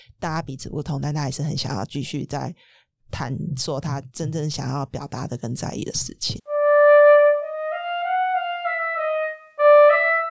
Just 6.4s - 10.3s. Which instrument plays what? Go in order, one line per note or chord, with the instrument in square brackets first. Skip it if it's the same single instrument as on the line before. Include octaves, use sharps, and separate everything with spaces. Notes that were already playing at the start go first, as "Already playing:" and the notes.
[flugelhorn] D5
D#5
F5
F#5
F5
E5
D#5
D5
E5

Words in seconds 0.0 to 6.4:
大家彼此不同，但他还是很想要继续在谈说他真正想要表达的跟在意的事情。